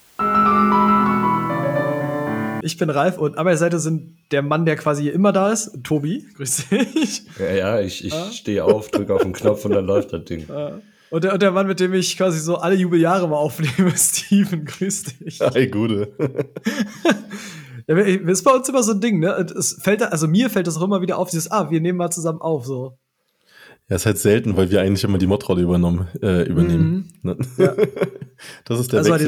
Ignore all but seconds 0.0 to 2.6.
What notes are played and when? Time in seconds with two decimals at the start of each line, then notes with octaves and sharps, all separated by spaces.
0.19 G#3 E6
0.35 E6
0.45 G#3 D6
0.71 G#3 B5
0.88 E6
0.97 B2
1.06 C#6
1.23 E3 B5
1.50 C#3 D5
1.63 C#5
1.76 D3 D5
2.01 D3
2.27 A2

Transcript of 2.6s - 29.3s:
Ich bin Ralf und an meiner Seite sind der Mann, der quasi immer da ist, Tobi. Grüß dich. Ja, ja, ich, ich ah. stehe auf, drücke auf den Knopf und dann läuft das Ding. Ah. Und der, und der Mann, mit dem ich quasi so alle Jubeljahre mal aufnehme, Steven, grüß dich. Hi, Gude. ja, ist bei uns immer so ein Ding, ne? Es fällt, also mir fällt das auch immer wieder auf, dieses, ah, wir nehmen mal zusammen auf, so. Ja, ist halt selten, weil wir eigentlich immer die Modrolle übernommen, äh, übernehmen. Mhm. Ne? Ja. Das ist der also Wechsel.